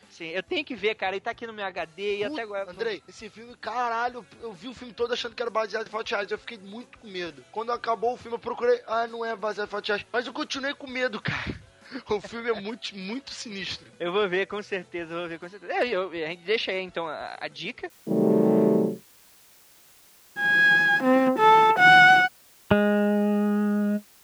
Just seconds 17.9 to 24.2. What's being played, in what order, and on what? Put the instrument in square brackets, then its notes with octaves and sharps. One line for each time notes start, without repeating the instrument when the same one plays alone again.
[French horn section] C3 D#3 F#3 G3 A3
[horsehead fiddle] G#5
C4
A4
F#5
[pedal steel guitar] G#3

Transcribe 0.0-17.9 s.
Sim, eu tenho que ver, cara. Ele tá aqui no meu HD e até Puta, agora. Andrei, esse filme, caralho, eu vi o filme todo achando que era baseado em fatos reais. Eu fiquei muito com medo. Quando acabou o filme, eu procurei. Ah, não é baseado em fatos reais. Mas eu continuei com medo, cara. O filme é muito, muito sinistro. Eu vou ver, com certeza, eu vou ver, com certeza. É, eu- a gente deixa aí, então, a, a dica.